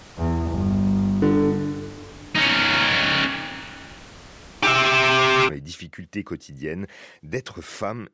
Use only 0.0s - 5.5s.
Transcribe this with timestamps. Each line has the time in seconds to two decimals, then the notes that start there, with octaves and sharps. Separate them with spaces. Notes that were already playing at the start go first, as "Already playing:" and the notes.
0.18 E2
0.50 G1
1.22 D3
2.35 C#4 D#4
4.63 G4 E5